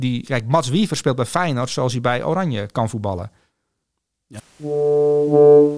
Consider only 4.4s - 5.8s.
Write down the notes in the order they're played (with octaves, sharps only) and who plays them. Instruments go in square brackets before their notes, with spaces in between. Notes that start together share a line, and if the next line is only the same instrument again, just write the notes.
[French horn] D3
D3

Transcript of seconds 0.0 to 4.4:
die kijk, Mats Wiever speelt bij Feyenoord zoals hij bij Oranje kan voetballen. Ja.